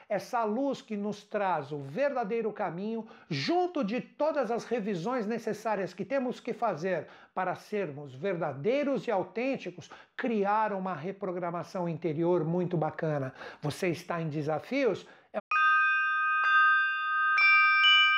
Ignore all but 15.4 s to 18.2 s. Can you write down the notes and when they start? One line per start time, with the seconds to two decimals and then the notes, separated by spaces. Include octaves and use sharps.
15.51 D#6 G6 D#7
16.44 D#6 G6
17.37 D#6 G6 D7
17.84 F#7